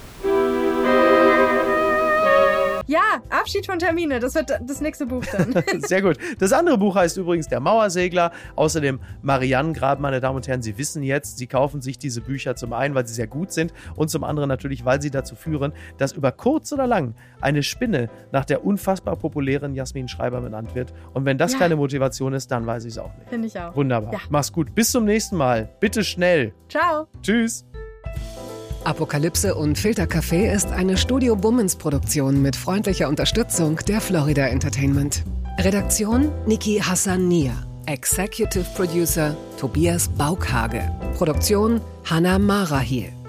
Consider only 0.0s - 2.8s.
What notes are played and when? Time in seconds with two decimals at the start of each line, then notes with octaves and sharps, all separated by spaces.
0.23 B3 E4 G4
0.85 C5 D#5
1.67 D#5
2.23 G3 C#5